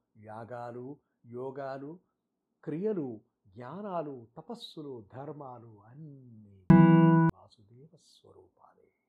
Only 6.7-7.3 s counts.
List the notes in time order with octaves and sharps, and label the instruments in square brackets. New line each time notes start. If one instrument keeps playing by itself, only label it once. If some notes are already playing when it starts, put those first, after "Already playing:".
Already playing: [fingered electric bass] D#3 F#3 B3 [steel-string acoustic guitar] E3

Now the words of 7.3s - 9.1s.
వాసుదేవ స్వరూపాలే.